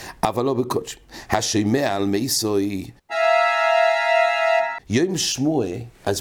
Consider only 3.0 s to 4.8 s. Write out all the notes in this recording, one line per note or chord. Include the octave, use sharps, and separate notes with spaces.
E5 F5 G#5 A#5 E6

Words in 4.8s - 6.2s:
יום שמועה, אז